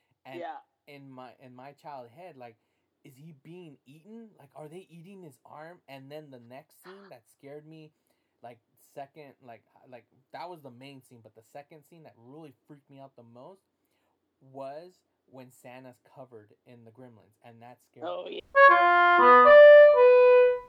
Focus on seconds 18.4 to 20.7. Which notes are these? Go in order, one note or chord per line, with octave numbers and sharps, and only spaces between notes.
C#5
F4
B3
D5
B4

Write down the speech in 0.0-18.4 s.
And yeah. in my in my child head, like, is he being eaten? Like, are they eating his arm? And then the next scene that scared me, like second, like like that was the main scene, but the second scene that really freaked me out the most was when Santa's covered in the gremlins, and that scared Oh, me.